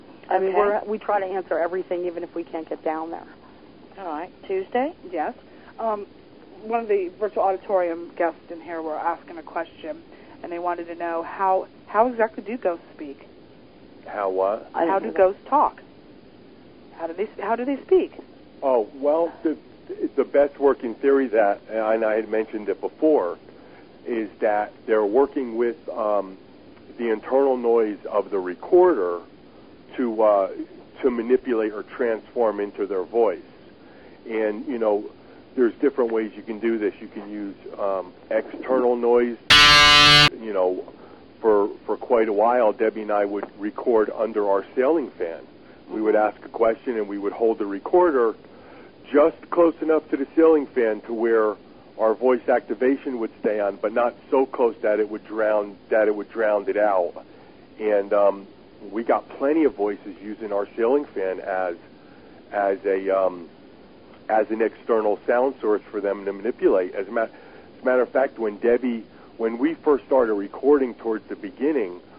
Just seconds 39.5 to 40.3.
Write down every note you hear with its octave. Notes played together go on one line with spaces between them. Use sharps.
D3